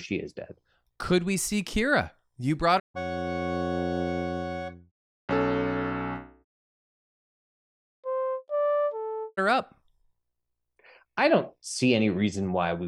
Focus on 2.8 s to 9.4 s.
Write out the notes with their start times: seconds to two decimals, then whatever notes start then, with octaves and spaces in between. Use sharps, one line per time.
2.96 F2 C#5 F#5 C#6
5.29 B1 C#4 A4
8.05 C5
8.51 D5
8.94 A4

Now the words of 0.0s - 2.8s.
she is dead. Could we see Qi'ra? You brought